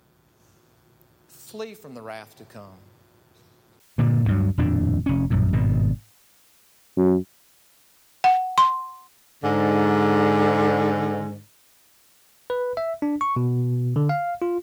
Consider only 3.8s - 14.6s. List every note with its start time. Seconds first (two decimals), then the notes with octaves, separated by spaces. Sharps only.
3.98 G2 A#2 D3
4.26 D2 G2 F#3
4.58 D#1 F2 A2 D4
5.06 F1 C#4
5.30 A#1 F#2 A2
5.52 G#1 G2 B2
6.97 F#2
8.24 F#5
8.58 C6
9.43 G#2 D3
12.50 B4
12.77 E5
13.02 D4
13.21 C#6
13.36 B2
13.96 D3
14.09 F5
14.42 F4